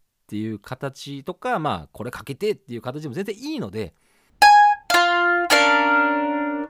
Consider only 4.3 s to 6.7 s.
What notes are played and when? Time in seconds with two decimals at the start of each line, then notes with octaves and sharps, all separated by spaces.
4.42 G#5
4.90 F4 F5
5.50 C#4 D4 A#4 F5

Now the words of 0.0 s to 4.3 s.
ていう形とかまあこれかけてっていう形でも全然いいので